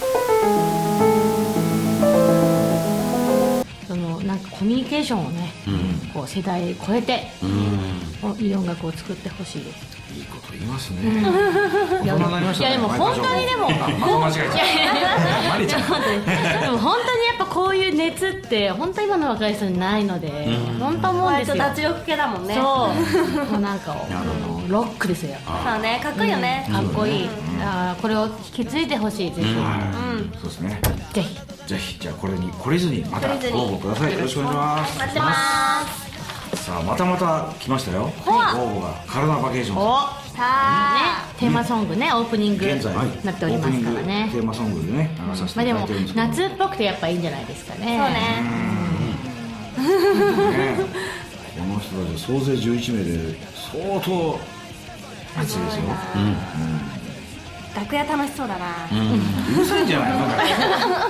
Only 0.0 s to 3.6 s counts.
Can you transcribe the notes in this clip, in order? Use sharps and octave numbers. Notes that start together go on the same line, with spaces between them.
C5
B4
A4
G#3 G#4
E3
E3
G#3
A2 A4
G#3
G#3
A2
E3
A2
A2
A2 D5
E3 C5
E3
E3
A2
E3
G#3
B3
B3
G#3 C5
B3